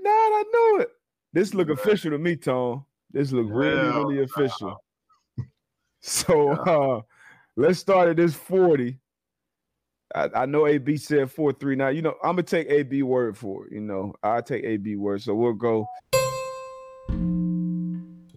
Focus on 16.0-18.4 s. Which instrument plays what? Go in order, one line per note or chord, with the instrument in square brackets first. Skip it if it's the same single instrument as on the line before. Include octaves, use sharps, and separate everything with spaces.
[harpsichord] C5
[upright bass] F3 D#4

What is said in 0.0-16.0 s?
I knew it. This look official to me, Tom. This look really, Hell really official. So uh let's start at this 40. I, I know AB said 439. You know, I'm gonna take AB word for it. You know, I'll take AB word. So we'll go.